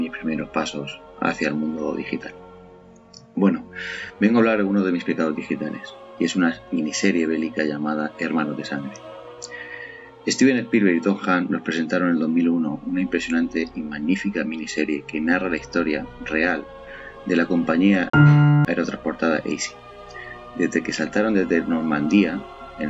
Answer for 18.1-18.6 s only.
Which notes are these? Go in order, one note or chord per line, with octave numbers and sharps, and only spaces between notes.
D3 F6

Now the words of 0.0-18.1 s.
mis primeros pasos hacia el mundo digital. Bueno, vengo a hablar de uno de mis pecados digitales, y es una miniserie bélica llamada Hermanos de Sangre. Steven Spielberg y Tom Hanks nos presentaron en el 2001 una impresionante y magnífica miniserie que narra la historia real de la compañía